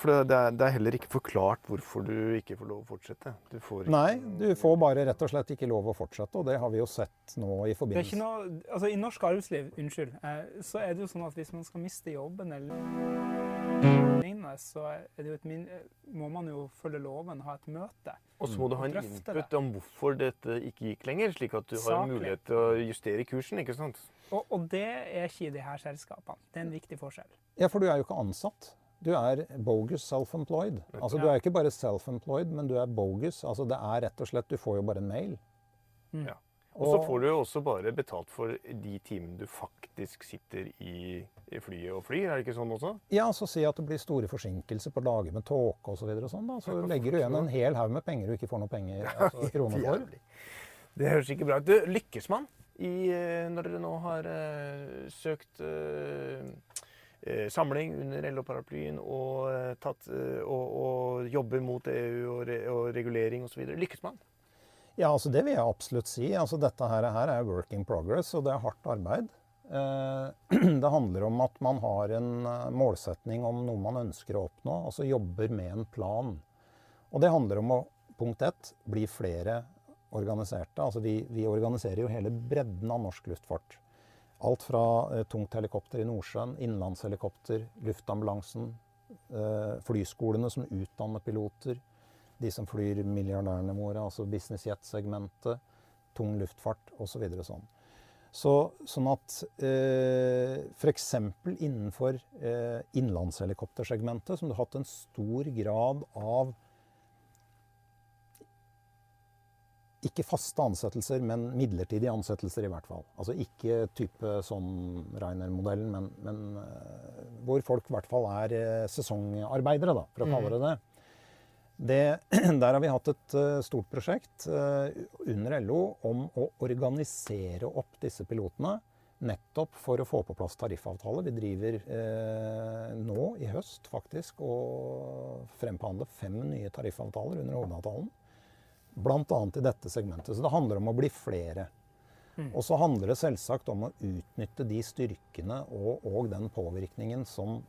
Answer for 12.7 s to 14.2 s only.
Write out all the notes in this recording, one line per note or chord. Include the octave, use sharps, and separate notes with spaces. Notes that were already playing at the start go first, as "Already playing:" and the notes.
Already playing: E3 G3 B3 E4
C#3